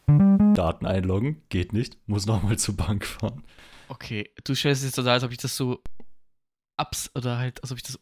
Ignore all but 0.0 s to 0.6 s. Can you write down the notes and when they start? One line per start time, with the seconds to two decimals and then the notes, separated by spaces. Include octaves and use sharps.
0.09 D3
0.20 G3
0.40 G#3